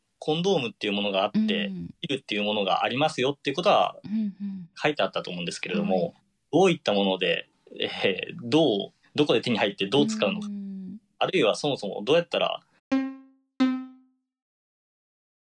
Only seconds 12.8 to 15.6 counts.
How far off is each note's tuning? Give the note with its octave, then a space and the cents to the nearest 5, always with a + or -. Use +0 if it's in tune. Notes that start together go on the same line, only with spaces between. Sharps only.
C4 +35
C4 -20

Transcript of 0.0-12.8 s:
コンドームっていうものがあって、うん、いるっていうものがありますよっていうことは書いてあったと思うんですけれども、うんうん、どういったもので、えー、どう、どこで手に入ってどう使うのか、うん、あるいはそもそもどうやったら